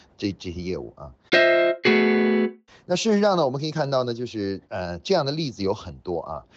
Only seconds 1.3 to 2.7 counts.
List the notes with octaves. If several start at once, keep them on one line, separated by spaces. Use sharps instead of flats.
F4 C5 D#5 E5
A3 B3 F#4 G#4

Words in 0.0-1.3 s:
这这些业务啊。